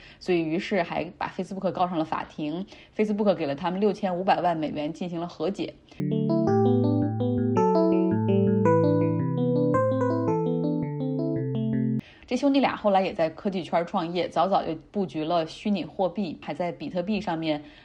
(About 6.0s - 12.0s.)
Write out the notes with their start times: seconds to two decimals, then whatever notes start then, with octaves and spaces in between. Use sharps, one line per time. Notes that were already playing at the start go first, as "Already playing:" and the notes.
Already playing: D3 F#3
6.11 A3
6.29 E4
6.47 A2 G4
6.65 B3
6.84 D4
7.02 A2
7.20 B3
7.38 A2
7.56 F#3 A4
7.75 E4
7.92 F#3
8.11 A2
8.28 G3
8.47 A2
8.65 E3 B4
8.84 D4
9.01 E3
9.19 C3
9.38 B3
9.56 D4
9.74 A2 C5
9.91 C4
10.01 B4
10.10 E4
10.28 E3 A4
10.46 B3
10.64 D4
10.83 D3
11.00 C4
11.19 E4
11.36 C3
11.55 A3
11.73 C3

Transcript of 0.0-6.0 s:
所以于是还把 Facebook 告上了法庭。Facebook 给了他们六千五百万美元进行了和解。